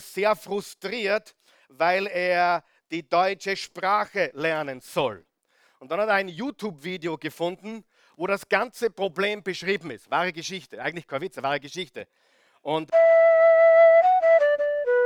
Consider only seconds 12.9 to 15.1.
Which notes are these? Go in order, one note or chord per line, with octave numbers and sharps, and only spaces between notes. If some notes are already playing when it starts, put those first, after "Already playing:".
E5
F#5
E5
D5
D5
B4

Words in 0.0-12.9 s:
sehr frustriert, weil er die deutsche Sprache lernen soll. Und dann hat er ein YouTube-Video gefunden, wo das ganze Problem beschrieben ist. Wahre Geschichte, eigentlich kein Witz, wahre Geschichte. Und